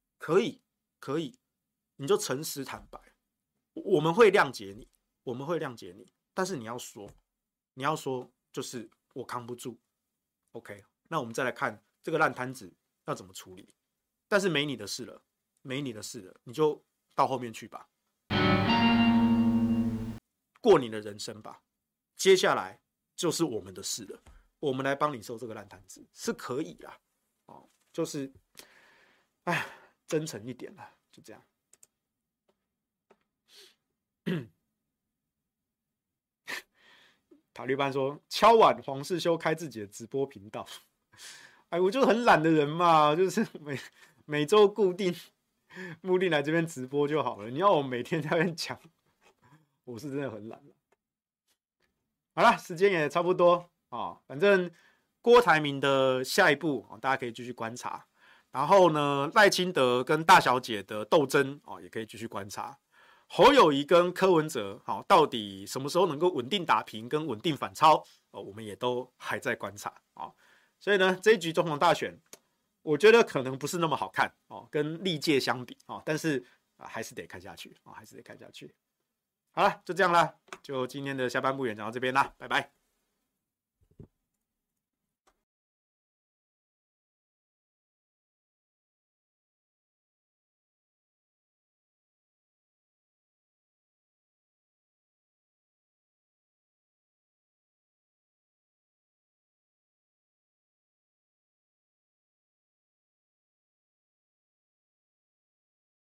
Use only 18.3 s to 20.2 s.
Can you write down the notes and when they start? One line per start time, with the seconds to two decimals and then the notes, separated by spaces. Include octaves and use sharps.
18.31 G#2 D3 F#3 G3
18.65 A2 A#3 A#5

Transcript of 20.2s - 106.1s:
过你的人生吧。接下来就是我们的事了，我们来帮你收这个烂摊子是可以啦。哦，就是，哎，真诚一点啦，就这样。塔利班说：“敲碗黄世修开自己的直播频道。”哎，我就是很懒的人嘛，就是每每周固定目的来这边直播就好了。你要我每天在那边讲，我是真的很懒了。好了，时间也差不多啊，反正郭台铭的下一步啊，大家可以继续观察。然后呢，赖清德跟大小姐的斗争啊，也可以继续观察。侯友谊跟柯文哲，好，到底什么时候能够稳定打平跟稳定反超？哦，我们也都还在观察啊。所以呢，这一局总统大选，我觉得可能不是那么好看哦，跟历届相比啊，但是啊，还是得看下去啊，还是得看下去。好了，就这样啦，就今天的下半部演讲到这边啦，拜拜。